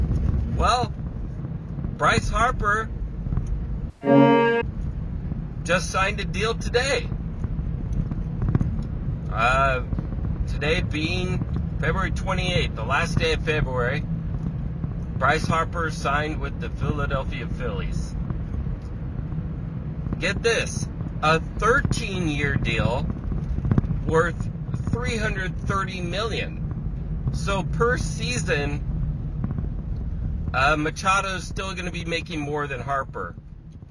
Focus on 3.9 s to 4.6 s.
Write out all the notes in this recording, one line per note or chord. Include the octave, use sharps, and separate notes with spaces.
C#3 A#3